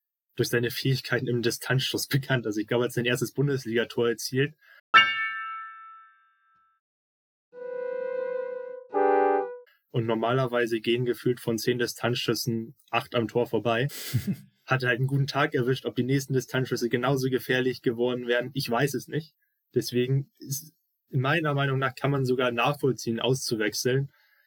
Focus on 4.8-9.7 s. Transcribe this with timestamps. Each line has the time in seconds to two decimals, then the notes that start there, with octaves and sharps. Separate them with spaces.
4.94 E6 G6 A6 C#7 F7
7.57 B4 C5
8.93 D4 G4 G#4 B4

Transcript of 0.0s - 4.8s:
durch seine Fähigkeiten im Distanzschuss bekannt. Also ich glaube, er hat sein erstes Bundesligator erzielt